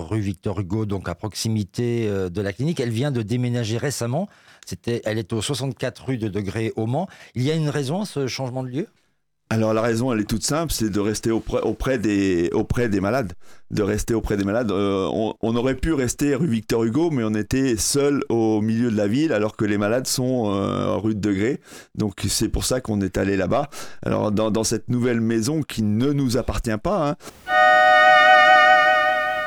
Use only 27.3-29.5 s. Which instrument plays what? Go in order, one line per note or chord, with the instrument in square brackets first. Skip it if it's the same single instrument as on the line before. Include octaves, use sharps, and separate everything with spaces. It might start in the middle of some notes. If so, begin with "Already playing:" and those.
[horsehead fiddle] D#5 F#5